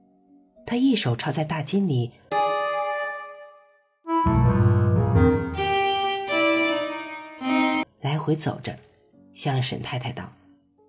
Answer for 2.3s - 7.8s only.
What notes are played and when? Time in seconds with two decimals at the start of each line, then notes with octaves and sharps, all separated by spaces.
2.32 G#4 D5
4.07 E4
4.26 B1 F#2 E3 F#3 G3 A3
4.44 C#2 G2 A#2 F3 G3
4.96 G#2 C#3 F3 F#3
5.15 E2 D#3 C4 D4
5.56 G4
6.28 E4 D5
6.67 D#4
7.41 C4 D#4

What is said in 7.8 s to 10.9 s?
来回走着，向沈太太道